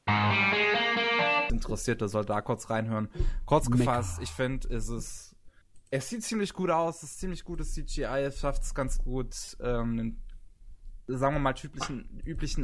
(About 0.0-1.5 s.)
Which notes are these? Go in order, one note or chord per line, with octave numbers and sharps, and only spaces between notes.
G#2
G3
G#3
A#3
A#3
D4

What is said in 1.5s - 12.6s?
interessiert, der soll da kurz reinhören. Kurz gefasst, ich finde, ist es. Es sieht ziemlich gut aus, es ist ziemlich gutes CGI, es schafft es ganz gut, ähm, den, sagen wir mal, typischen, üblichen